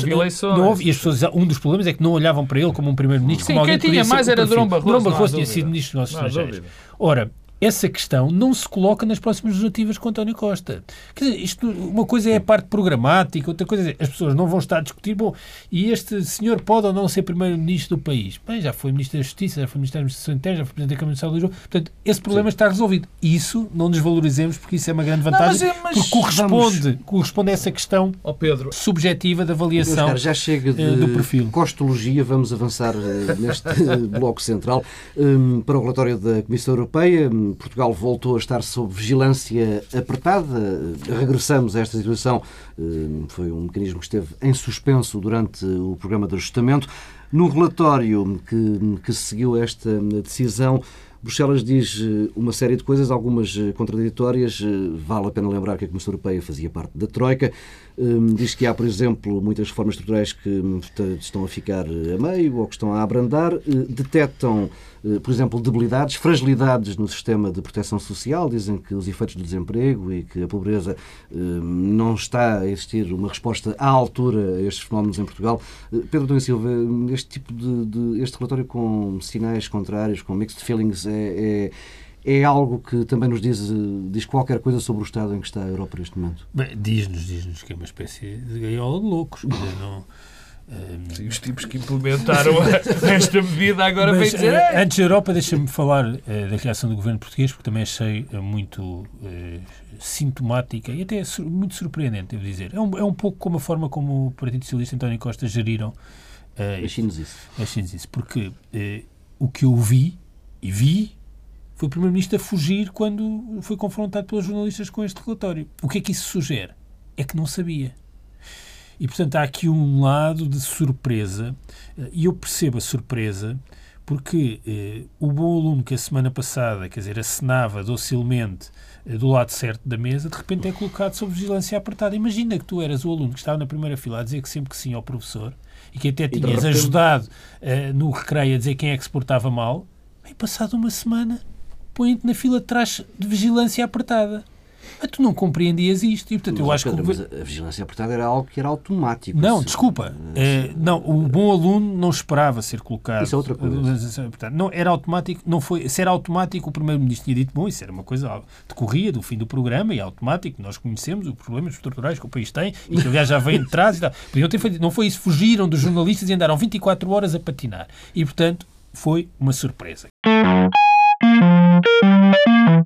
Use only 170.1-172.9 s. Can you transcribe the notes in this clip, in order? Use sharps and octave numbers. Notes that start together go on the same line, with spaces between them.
A3
F#2
G#5
A#3
F3
A#4
G3
D5
A#3
E3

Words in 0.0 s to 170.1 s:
houve eleições. não houve, e as pessoas, um dos problemas é que não olhavam para ele como um primeiro-ministro. Sim, como alguém quem tinha mais era. Durão Barroso, não há Barroso tinha sido ministro dos Não há Estrangeiros. Ora, essa questão não se coloca nas próximas legislativas com António Costa. Quer dizer, isto, uma coisa é a parte programática, outra coisa é as pessoas não vão estar a discutir, bom, e este senhor pode ou não ser primeiro-ministro do país? Bem, já foi ministro da Justiça, já foi ministro da Administração Interna, já foi presidente da Câmara Municipal de Lisboa. Portanto, esse problema está resolvido. Isso não desvalorizemos, porque isso é uma grande vantagem, mas é- mas porque corresponde, corresponde a essa questão Ó Pedro, subjetiva da avaliação. já chega de eh, do perfil. costologia, vamos avançar eh, neste bloco central Hum, para o relatório da Comissão Europeia. Portugal voltou a estar sob vigilância apertada. Eh, Regressamos a esta situação. Hum, Foi um mecanismo que esteve em suspenso durante o programa de ajustamento. No relatório que, que seguiu esta decisão, Bruxelas diz eh, uma série de coisas, algumas eh, contraditórias. Eh, Vale a pena lembrar que a Comissão Europeia fazia parte da Troika. Hum, Diz que há, por exemplo, muitas reformas estruturais que hum, estão a ficar eh, a meio ou que estão a abrandar. Eh, Detectam, eh, por exemplo, debilidades, fragilidades no sistema de proteção social. Dizem que os efeitos do desemprego e que a pobreza hum, não está a existir uma resposta à altura a estes fenómenos em Portugal. Pedro Domingos Silva, este tipo de, de- este relatório com sinais contrários, com mixed feelings, é, é, é algo que também nos diz, diz qualquer coisa sobre o estado em que está a Europa neste momento. Diz-nos, diz-nos que é uma espécie de gaiola de loucos. Quer dizer, não, eh, sim, os tipos que implementaram esta medida agora vêm dizer. eh, "É, antes da Europa, deixa-me falar eh, da reação do governo português, porque também achei muito eh, sintomática e até sur- muito surpreendente, devo dizer. É um, é um pouco como a forma como o Partido Socialista e António Costa geriram eh, Imagines isso. Achemos isso, porque eh, o que eu vi, e vi, foi o Primeiro-Ministro a fugir quando foi confrontado pelos jornalistas com este relatório. O que é que isso sugere? É que não sabia. E, portanto, há aqui um lado de surpresa, eh, e eu percebo a surpresa, porque eh, o bom aluno que a semana passada, quer dizer, acenava docilmente eh, do lado certo da mesa, de repente é colocado sob vigilância apertada. Imagina que tu eras o aluno que estava na primeira fila a dizer que sempre que sim ao professor e que até tinhas repente- ajudado eh, no recreio a dizer quem é que se portava mal, bem, passado uma semana, põe-te na fila de trás de vigilância apertada. Ah, tu não compreendias isto. E, portanto, eu Mas, acho que Pedro, mas a vigilância apertada era algo que era automático. não, desculpa. Eh, não, o bom aluno não esperava ser colocado. Isso é outra coisa. Portanto, não, era automático, não foi, se era automático, o Primeiro-Ministro tinha dito, bom, isso era uma coisa decorria do fim do programa e é automático, nós conhecemos os problemas estruturais que o país tem e que, aliás, já vem de trás e tal. Não foi isso, fugiram dos jornalistas e andaram 24 horas a patinar. E, portanto, foi uma surpresa.